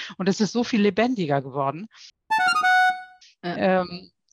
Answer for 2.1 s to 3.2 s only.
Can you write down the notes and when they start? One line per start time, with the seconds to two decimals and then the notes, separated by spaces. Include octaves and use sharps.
2.31 A5
2.39 F#5
2.47 F6
2.55 D#6
2.63 F#5